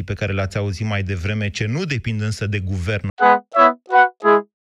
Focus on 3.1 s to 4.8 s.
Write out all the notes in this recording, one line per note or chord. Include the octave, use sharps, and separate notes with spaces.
G#3 B3 G#4 B4 F#5
B3 E4 C#5 E5
F#4 B4 F#5
G#3 E4 G#4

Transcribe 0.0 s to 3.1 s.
pe care le-ați auzit mai devreme, ce nu depind însă de guvern